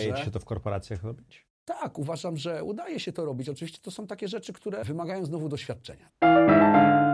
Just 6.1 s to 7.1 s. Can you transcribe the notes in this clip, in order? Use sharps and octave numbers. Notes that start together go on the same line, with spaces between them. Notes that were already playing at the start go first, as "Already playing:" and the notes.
E3 F5
D5
G#2 E5
A5
D3 F5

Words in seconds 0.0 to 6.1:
udaje ci się to w korporacjach robić? Tak, uważam, że udaje się to robić. Oczywiście to są takie rzeczy, które wymagają znowu doświadczenia.